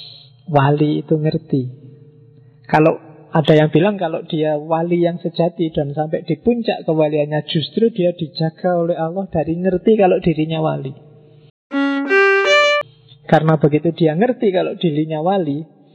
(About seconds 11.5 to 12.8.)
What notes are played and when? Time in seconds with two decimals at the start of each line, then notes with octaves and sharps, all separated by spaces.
11.73 C#4
12.08 G4
12.47 D5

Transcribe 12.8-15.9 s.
Karena begitu dia ngerti kalau dirinya wali,